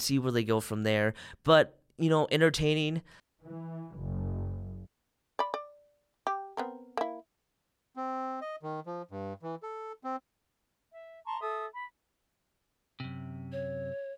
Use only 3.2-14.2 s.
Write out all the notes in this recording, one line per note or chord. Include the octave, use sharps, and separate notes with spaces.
E3
F#1
D5 B5
D5
G4
B3 C4 A#4
A#3 E4
C4
D#5
D#3
F3
G2
E3
A4
C4
E5
A5 A#5 C6 C#6
A4 E5 D#6
B5
F#2 C3
C#5